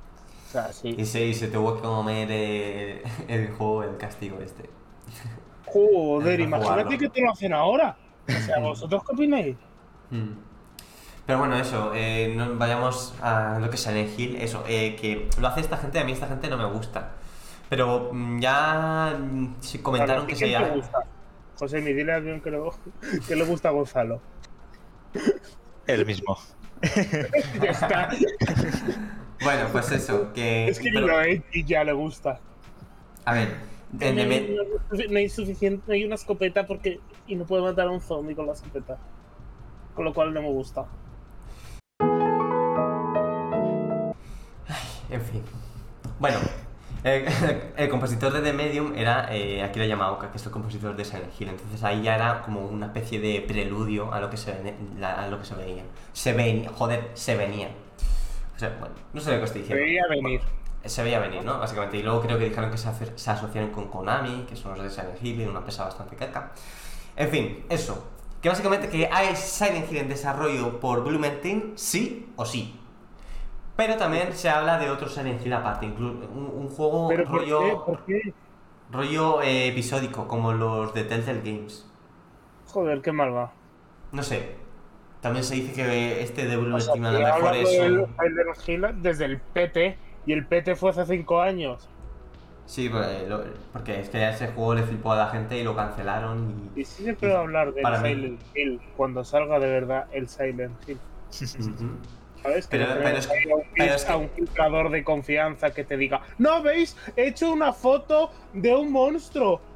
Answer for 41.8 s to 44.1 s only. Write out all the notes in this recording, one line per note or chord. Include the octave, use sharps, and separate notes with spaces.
E3 B3 G#4 G#5
G#5
A4 A5
C#6
B4 B5
E3 B3 D#5 D#6
D#5 D#6
D#3 F#3 A3 E5
E5